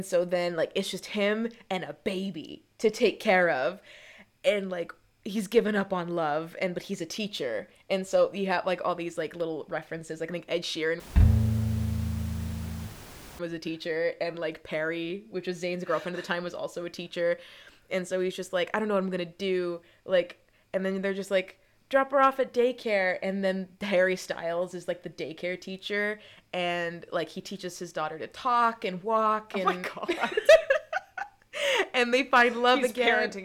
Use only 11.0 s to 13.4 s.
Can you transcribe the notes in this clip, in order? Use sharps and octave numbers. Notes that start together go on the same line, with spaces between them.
E2 A2